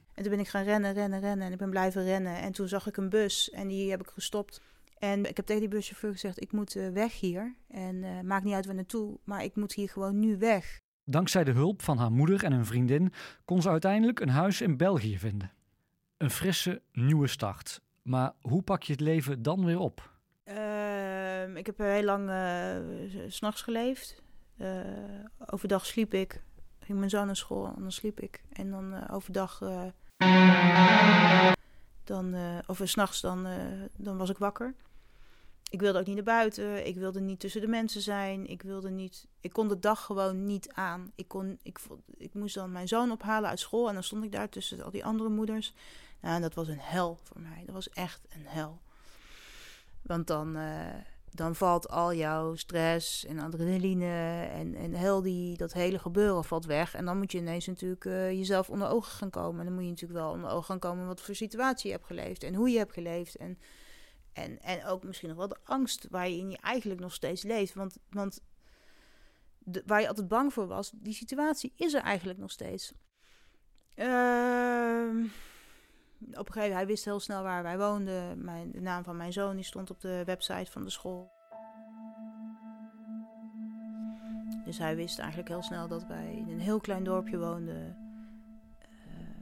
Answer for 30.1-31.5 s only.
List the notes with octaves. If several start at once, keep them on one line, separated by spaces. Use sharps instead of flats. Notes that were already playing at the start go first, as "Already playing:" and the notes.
F#3
F3
F#3
A3
G#3
F3
F#3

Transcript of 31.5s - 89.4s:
dan, of s'nachts, dan, dan was ik wakker. Ik wilde ook niet naar buiten. Ik wilde niet tussen de mensen zijn. Ik wilde niet. Ik kon de dag gewoon niet aan. Ik, kon, ik, moest dan mijn zoon ophalen uit school. En dan stond ik daar tussen al die andere moeders. Nou, en dat was een hel voor mij. Dat was echt een hel. Want dan, uh, dan valt al jouw stress en adrenaline en, en heel die, dat hele gebeuren valt weg. En dan moet je ineens natuurlijk uh, jezelf onder ogen gaan komen. En dan moet je natuurlijk wel onder ogen gaan komen wat voor situatie je hebt geleefd en hoe je hebt geleefd. En en, en ook misschien nog wel de angst waarin je eigenlijk nog steeds leeft. Want, want waar je altijd bang voor was, die situatie is er eigenlijk nog steeds. Uh, op een gegeven moment, hij wist heel snel waar wij woonden. Mijn, de naam van mijn zoon die stond op de website van de school. Dus hij wist eigenlijk heel snel dat wij in een heel klein dorpje woonden.